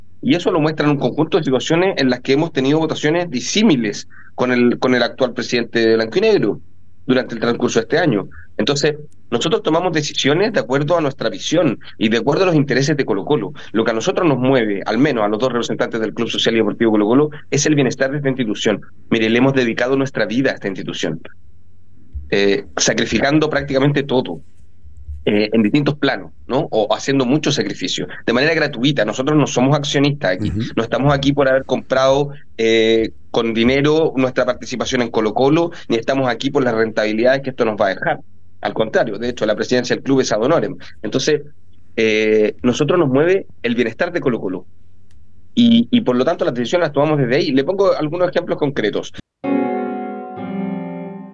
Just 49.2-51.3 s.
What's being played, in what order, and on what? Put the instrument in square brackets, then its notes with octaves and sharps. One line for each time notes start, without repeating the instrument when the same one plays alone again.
[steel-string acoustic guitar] G#3 B3 C5 [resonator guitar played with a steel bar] C#4 F#4
[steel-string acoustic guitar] F3 G3 C4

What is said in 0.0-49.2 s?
Y eso lo muestra en un conjunto de situaciones en las que hemos tenido votaciones disímiles con el, con el actual presidente de Blanco y Negro durante el transcurso de este año. Entonces, nosotros tomamos decisiones de acuerdo a nuestra visión y de acuerdo a los intereses de Colo Colo. Lo que a nosotros nos mueve, al menos a los dos representantes del Club Social y Deportivo Colo Colo, es el bienestar de esta institución. Mire, le hemos dedicado nuestra vida a esta institución, eh, sacrificando prácticamente todo. Eh, en distintos planos, ¿no? O haciendo muchos sacrificios, de manera gratuita. Nosotros no somos accionistas aquí, no estamos aquí por haber comprado eh, con dinero nuestra participación en Colo Colo, ni estamos aquí por las rentabilidades que esto nos va a dejar. Al contrario, de hecho, la presidencia del club es ad honorem. Entonces, eh, nosotros nos mueve el bienestar de Colo Colo. Y, por lo tanto las decisiones las tomamos desde ahí. Le pongo algunos ejemplos concretos.